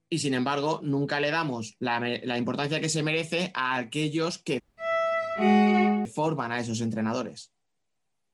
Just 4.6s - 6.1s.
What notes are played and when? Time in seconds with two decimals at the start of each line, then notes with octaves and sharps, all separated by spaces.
4.81 E5
5.38 G#3 F#4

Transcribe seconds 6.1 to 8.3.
forman a esos entrenadores.